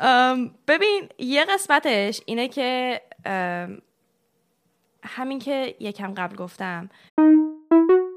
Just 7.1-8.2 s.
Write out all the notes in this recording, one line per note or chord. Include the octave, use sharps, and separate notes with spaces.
D#4
E4
F#4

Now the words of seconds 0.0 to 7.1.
ببین یه قسمتش اینه که همین که یکم قبل گفتم